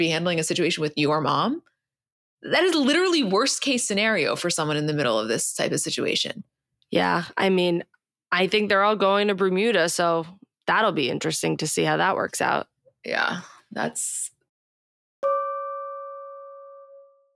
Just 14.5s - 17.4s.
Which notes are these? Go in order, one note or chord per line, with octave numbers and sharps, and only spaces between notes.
C#5 D6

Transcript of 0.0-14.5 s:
be handling a situation with your mom. That is literally worst case scenario for someone in the middle of this type of situation. Yeah, I mean, I think they're all going to Bermuda, so that'll be interesting to see how that works out. Yeah, that's